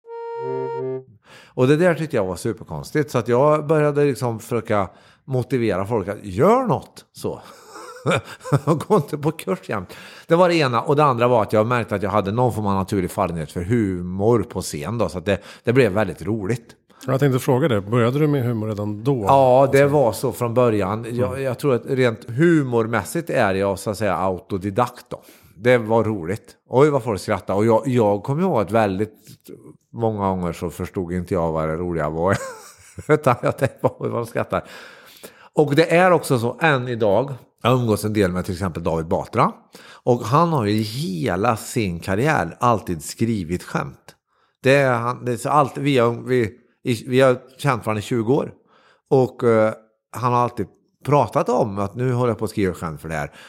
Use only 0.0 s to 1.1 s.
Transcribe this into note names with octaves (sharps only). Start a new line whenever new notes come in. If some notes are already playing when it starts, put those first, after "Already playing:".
A#4
C3
C3